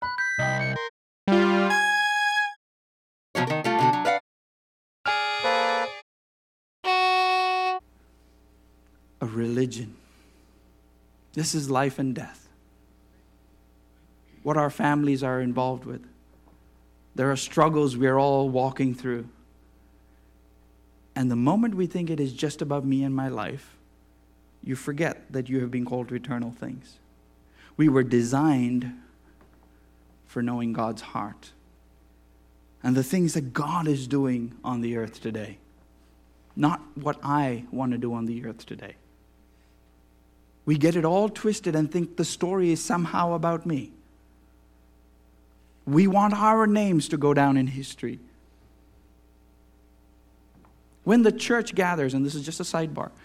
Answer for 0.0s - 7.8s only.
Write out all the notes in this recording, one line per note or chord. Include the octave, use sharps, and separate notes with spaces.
B5 F#6
G6 B6
C2 D#5 G5
C#7
A#4 C6
G3 F4
G#5 G#6
B2 F3 F#3 C#5
D#3 A#4
G3 A3 F4
B2 D3 F#4
F#3
B4 D5 F5 F#5
G#4 D5 G#5 F6
A#3 A4 B4 C5
F#4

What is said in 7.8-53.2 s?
a religion. This is life and death. What our families are involved with. There are struggles we're all walking through. And the moment we think it is just about me and my life, you forget that you have been called to eternal things. We were designed for knowing God's heart and the things that God is doing on the earth today, not what I want to do on the earth today. We get it all twisted and think the story is somehow about me. We want our names to go down in history. When the church gathers, and this is just a sidebar,